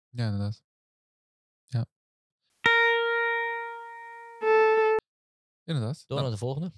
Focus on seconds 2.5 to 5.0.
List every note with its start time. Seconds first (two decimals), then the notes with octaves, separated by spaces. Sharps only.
2.66 A#4
4.44 A4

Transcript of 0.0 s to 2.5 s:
Ja, inderdaad. Ja.